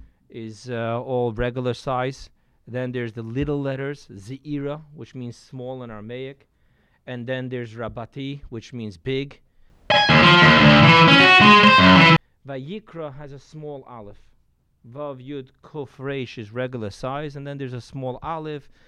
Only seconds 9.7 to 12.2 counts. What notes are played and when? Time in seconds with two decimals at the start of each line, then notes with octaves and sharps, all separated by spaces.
9.92 G#5
10.10 D#2
10.23 F3
10.42 D#2
10.58 D2
10.83 E3
11.08 C#4
11.20 F#4
11.41 G#3
11.64 C5
11.78 F#2
11.95 E3